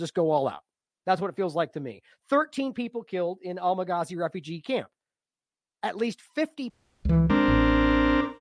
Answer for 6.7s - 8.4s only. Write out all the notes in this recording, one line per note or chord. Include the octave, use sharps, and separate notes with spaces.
C#2 E3
G#3 C4 D4 A#4
A1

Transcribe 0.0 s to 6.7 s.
just go all out. That's what it feels like to me. 13 people killed in Al Maghazi refugee camp. At least 50